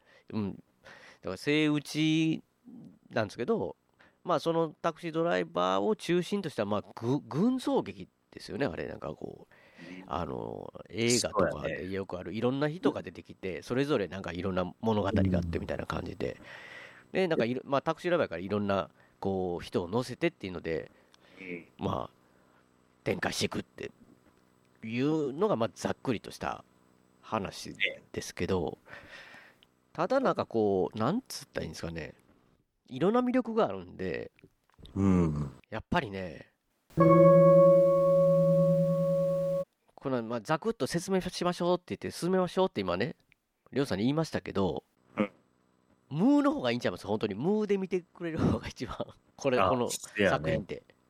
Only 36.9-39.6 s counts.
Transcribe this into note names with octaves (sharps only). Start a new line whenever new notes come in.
E3 F3 C#5 C#6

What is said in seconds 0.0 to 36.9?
うん。だから、生打ちなんですけど、まあ、そのタクシードライバーを中心とした、まあ、ぐ群像劇ですよね、あれ、なんかこう、あの、映画とかでよくある、いろんな人が出てきて、それぞれなんかいろんな物語があってみたいな感じで、で、なんかいろ、まあ、タクシードライバーからいろんな、こう、人を乗せてっていうので、まあ、展開していくっていうのが、まあ、ざっくりとした話ですけど、ただなんかこう、なんつったらいいんですかね、いろんな魅力があるんで、うん。やっぱりね、